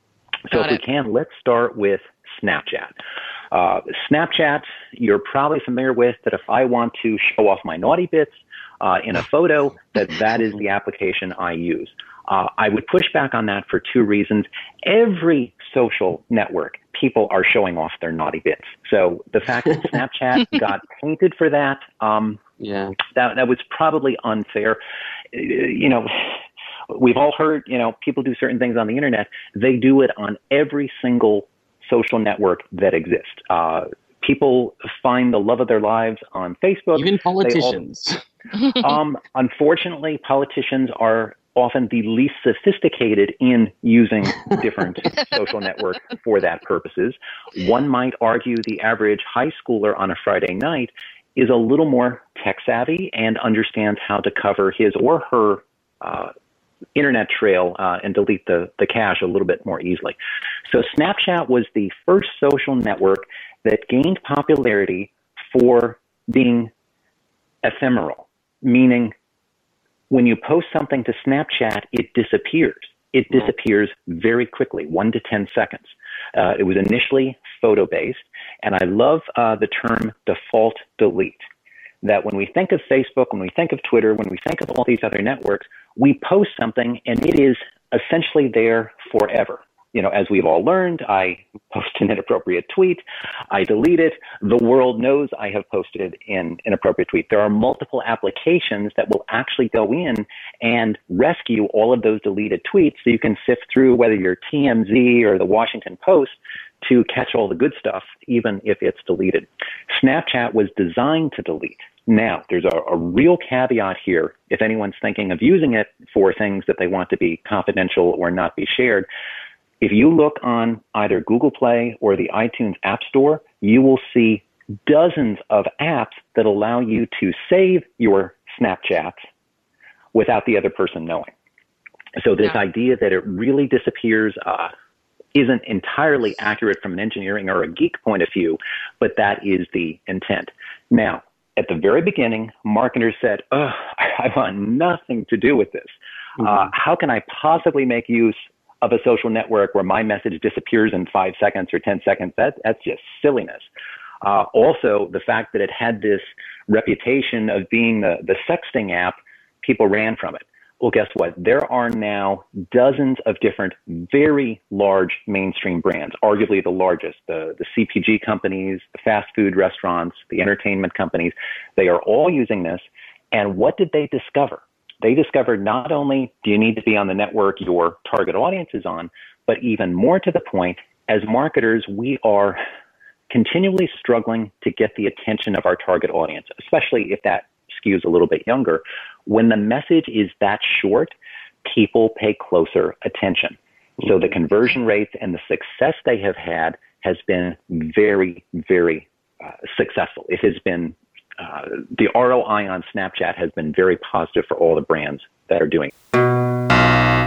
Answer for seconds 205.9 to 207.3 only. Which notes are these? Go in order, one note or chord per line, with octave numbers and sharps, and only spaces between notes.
B2
B1 F4